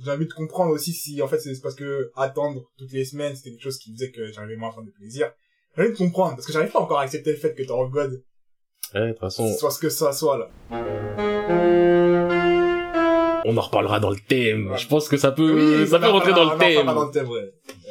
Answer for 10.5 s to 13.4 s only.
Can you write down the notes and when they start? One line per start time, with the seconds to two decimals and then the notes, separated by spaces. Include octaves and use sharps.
10.71 A#2
10.83 G#2
11.17 G#3
11.48 F3
12.30 F4
12.94 E4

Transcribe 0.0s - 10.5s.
J'ai envie de comprendre aussi si, en fait, c'est parce que attendre toutes les semaines, c'était quelque chose qui faisait que j'arrivais moins à prendre de plaisir. J'ai envie de comprendre, parce que j'arrive pas encore à accepter le fait que Tower of God de toute façon, soit ce que ça soit, là.